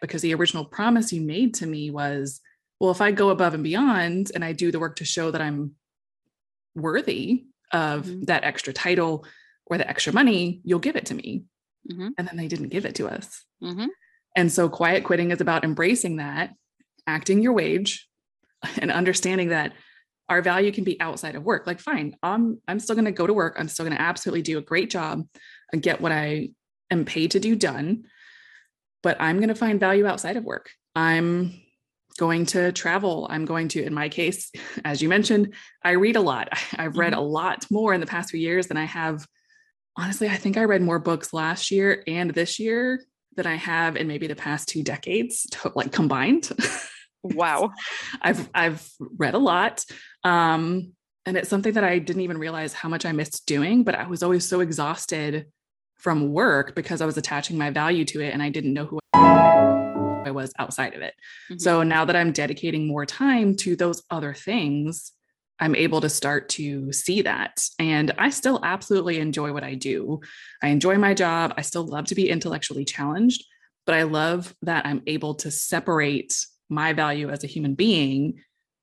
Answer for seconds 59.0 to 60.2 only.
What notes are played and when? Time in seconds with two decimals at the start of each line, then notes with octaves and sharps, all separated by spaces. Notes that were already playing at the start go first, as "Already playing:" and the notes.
59.14 F#2 E3 A3 G#5 B5
59.24 E5 G#5
59.34 E5 G#5
59.45 E5
59.55 G#2 G#3 C#4
59.95 G#2 G#3 D4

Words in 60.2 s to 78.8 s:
I was outside of it. Mhm. So now that I'm dedicating more time to those other things, I'm able to start to see that. And I still absolutely enjoy what I do. I enjoy my job. I still love to be intellectually challenged, but I love that I'm able to separate my value as a human being